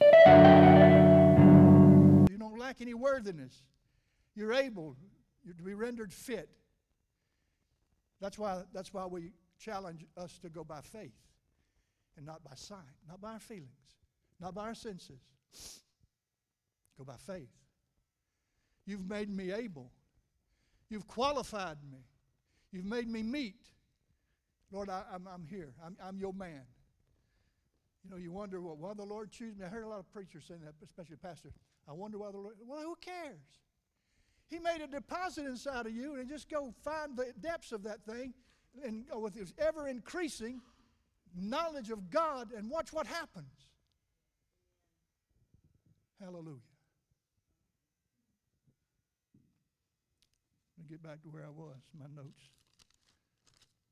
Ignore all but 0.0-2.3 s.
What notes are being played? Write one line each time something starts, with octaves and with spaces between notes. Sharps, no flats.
D5
E5
F#2 D3 F#3 F#5
G5
E5
F#5
D5
E5
G2 D3 F#3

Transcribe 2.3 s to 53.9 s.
You don't lack any worthiness. You're able to be rendered fit. That's why, that's why we challenge us to go by faith and not by sight, not by our feelings, not by our senses. Go by faith. You've made me able. You've qualified me. You've made me meet. Lord, I, am here. I'm, I'm your man. You know, you wonder, well, why the Lord choose me? I heard a lot of preachers saying that, especially pastors. I wonder why the Lord, well, who cares? He made a deposit inside of you, and just go find the depths of that thing and with his ever increasing knowledge of God and watch what happens. Hallelujah. Let me get back to where I was, my notes.